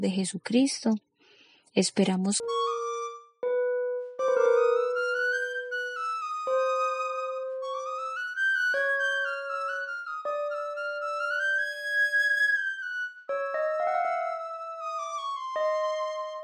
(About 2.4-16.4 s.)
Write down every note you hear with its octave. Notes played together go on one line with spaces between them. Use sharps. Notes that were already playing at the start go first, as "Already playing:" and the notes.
Already playing: A#4
C#6
D#6
D6
B4
C5 D6
B4
A#4 D6
B4
D#6
E6
F6
F#6
G6
F#6
E6
D#6
C5
C#6
D6
D#6
E6
F#6
G6
F#6
C#5 G#6
G6
F6
E6
F#6
F6
D#6
D5 D#6
F6
E6
F6
E6
F6
F#6
G6
G#6
G#6
G6
G6
F#6
C#5 E6
D#5
F5
F#5
F5
E5
D#6
D6
C#6
C6
D#5